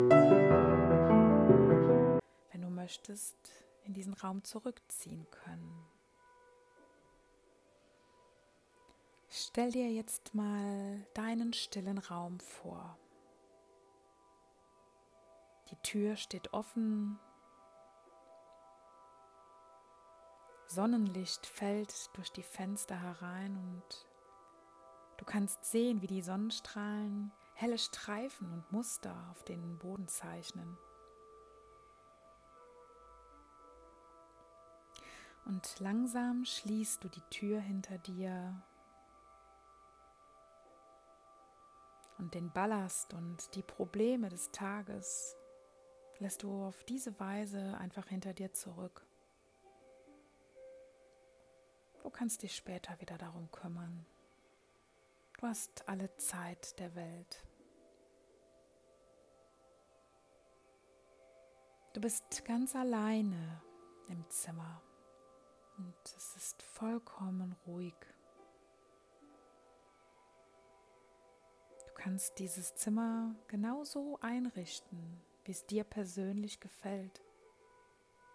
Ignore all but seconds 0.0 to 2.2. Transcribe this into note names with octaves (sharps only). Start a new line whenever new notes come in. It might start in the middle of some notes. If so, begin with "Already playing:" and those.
Already playing: B2
D3 E5
G3
E2
E2
E3
A3
D4
C3
E3
B3